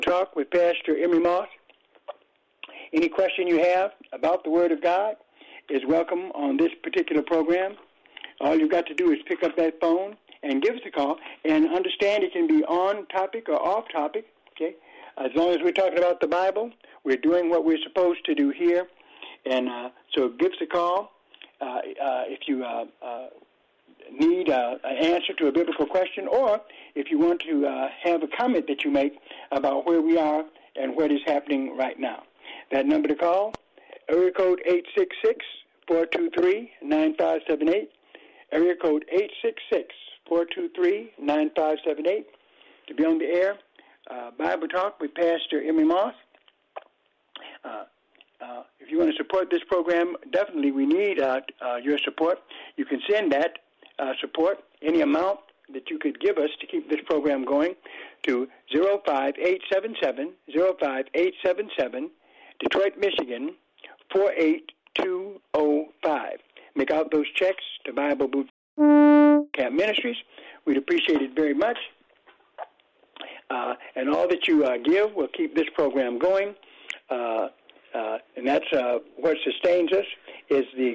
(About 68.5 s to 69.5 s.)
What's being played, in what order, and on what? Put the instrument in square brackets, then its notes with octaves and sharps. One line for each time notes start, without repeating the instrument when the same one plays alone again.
[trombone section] D4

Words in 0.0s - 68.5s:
Talk with Pastor Emery Moss. Any question you have about the Word of God is welcome on this particular program. All you've got to do is pick up that phone and give us a call and understand it can be on topic or off topic. Okay, as long as we're talking about the Bible, we're doing what we're supposed to do here. And uh, so give us a call uh, uh, if you uh, uh, need uh, an answer to a biblical question, or if you want to have a comment that you make about where we are and what is happening right now. That number to call, area code 866 423 9578. Area code 866 423 9578 to be on the air. Uh, Bible Talk with Pastor Emery Moss. Uh, if you want to support this program, definitely we need uh, uh, your support. You can send that uh, support, any amount that you could give us to keep this program going, to 05877 05877 Detroit, Michigan 48205. Make out those checks to Bible Boot